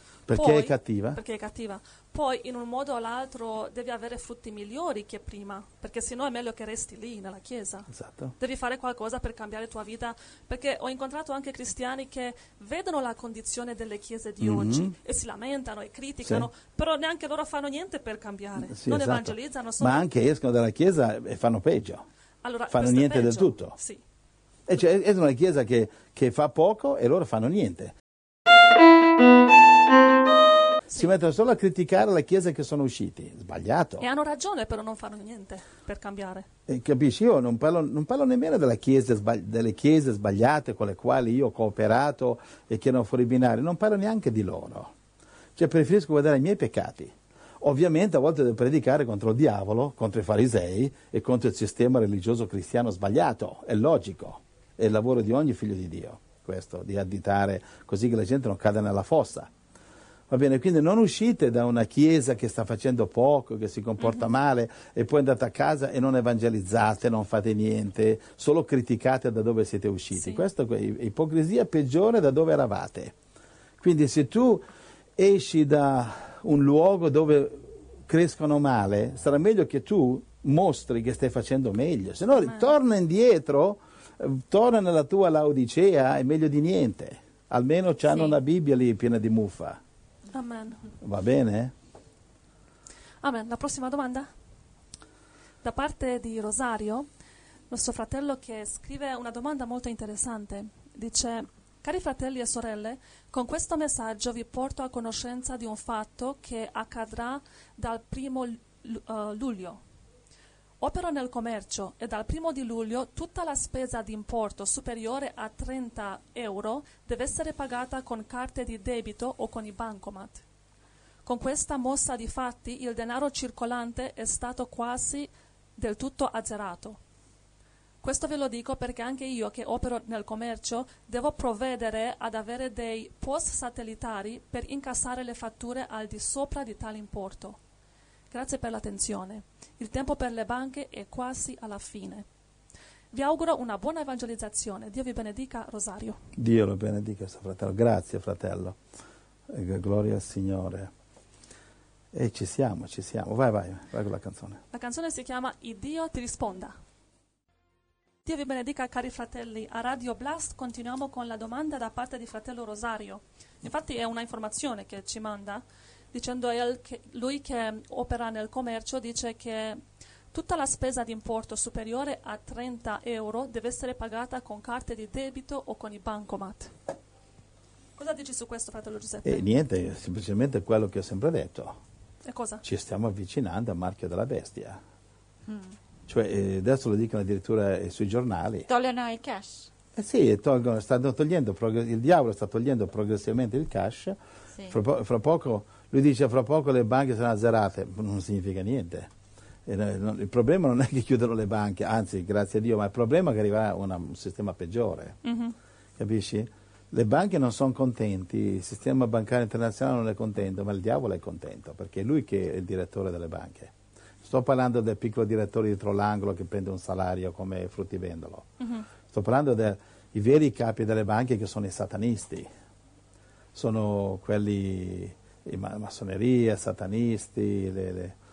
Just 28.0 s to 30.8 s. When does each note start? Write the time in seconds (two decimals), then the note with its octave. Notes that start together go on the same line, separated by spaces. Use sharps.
28.46 F5
28.77 E4
29.18 B3
29.49 A5
29.89 C4
30.25 D#5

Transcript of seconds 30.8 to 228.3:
Sì. Si mettono solo a criticare la chiesa che sono usciti. Sbagliato. E hanno ragione, però non fanno niente per cambiare. Eh, capisci? Io non parlo, non parlo nemmeno della chiesa delle chiese sbagliate con le quali io ho cooperato e che erano fuori binario, non parlo neanche di loro. Cioè preferisco guardare i miei peccati. Ovviamente a volte devo predicare contro il diavolo, contro i farisei e contro il sistema religioso cristiano sbagliato, è logico, è il lavoro di ogni figlio di Dio, questo, di additare così che la gente non cada nella fossa. Va bene, quindi non uscite da una chiesa che sta facendo poco, che si comporta male e poi andate a casa e non evangelizzate, non fate niente, solo criticate da dove siete usciti. Sì. Questa è ipocrisia peggiore da dove eravate. Quindi se tu esci da un luogo dove crescono male, sarà meglio che tu mostri che stai facendo meglio, se no Amen. torna indietro, torna nella tua Laodicea, è meglio di niente. Almeno c'hanno Sì. una Bibbia lì piena di muffa. Amen. Va bene? Amen. La prossima domanda? Da parte di Rosario, nostro fratello che scrive una domanda molto interessante. Dice, cari fratelli e sorelle, con questo messaggio vi porto a conoscenza di un fatto che accadrà dal primo eh, luglio. Opero nel commercio e dal primo di luglio tutta la spesa di importo superiore a 30 euro deve essere pagata con carte di debito o con i bancomat. Con questa mossa di fatti il denaro circolante è stato quasi del tutto azzerato. Questo ve lo dico perché anche io che opero nel commercio devo provvedere ad avere dei post satellitari per incassare le fatture al di sopra di tale importo. Grazie per l'attenzione. Il tempo per le banche è quasi alla fine. Vi auguro una buona evangelizzazione. Dio vi benedica, Rosario. Dio lo benedica, sto fratello. Grazie, fratello. Gloria al Signore. E ci siamo, ci siamo. Vai, vai, vai con la canzone. La canzone si chiama Il Dio ti risponda. Dio vi benedica cari fratelli. A Radio Blast continuiamo con la domanda da parte di fratello Rosario. Infatti è una informazione che ci manda dicendo el che lui che opera nel commercio dice che tutta la spesa di importo superiore a 30 euro deve essere pagata con carte di debito o con i bancomat. Cosa dici su questo fratello Giuseppe? E niente, semplicemente quello che ho sempre detto. E cosa? Ci stiamo avvicinando al marchio della bestia. Cioè, eh, adesso lo dicono addirittura eh, sui giornali. Togliono il cash. Eh sì, tolgono, stanno togliendo, il diavolo sta togliendo progressivamente il cash. Sì. Fra, po- fra poco, lui dice fra poco le banche saranno azzerate, non significa niente. Il problema non è che chiudono le banche, anzi, grazie a Dio, ma il problema è che arriverà una- un sistema peggiore. Mhm. Capisci? Le banche non sono contenti, il sistema bancario internazionale non è contento, ma il diavolo è contento, perché è lui che è il direttore delle banche. Sto parlando del piccolo direttore dietro l'angolo che prende un salario come fruttivendolo. Mhm. Sto parlando dei veri capi delle banche che sono i satanisti. Sono quelli, massoneria, satanisti, le- le-